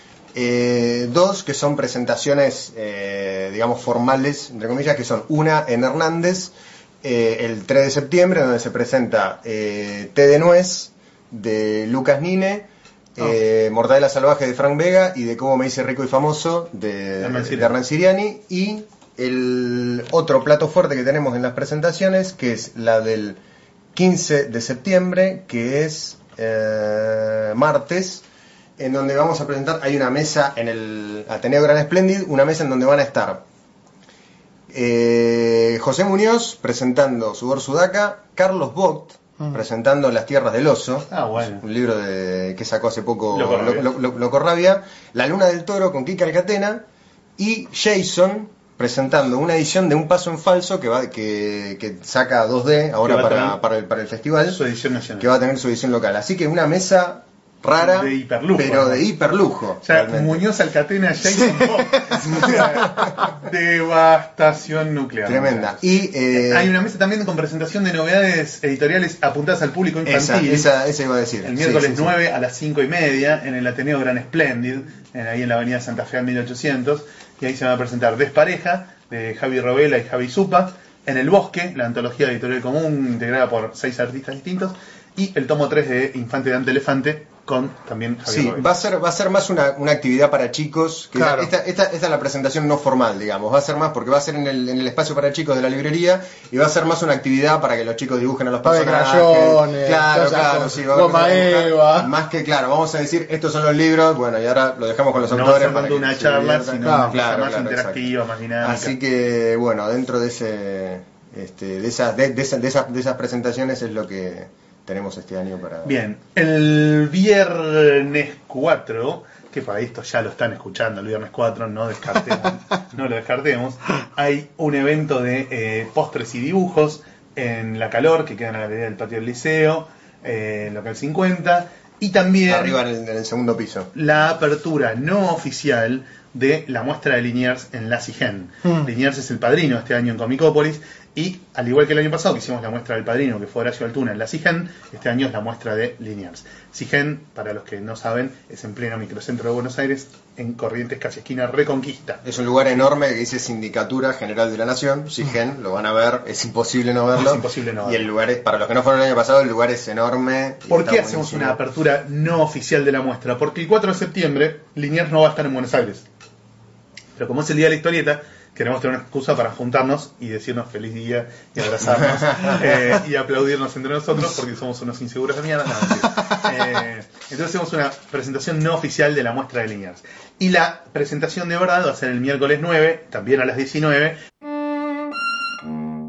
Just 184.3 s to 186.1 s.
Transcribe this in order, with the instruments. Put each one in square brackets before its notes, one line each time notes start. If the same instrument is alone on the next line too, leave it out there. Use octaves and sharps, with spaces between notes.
[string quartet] D4
F6
D#2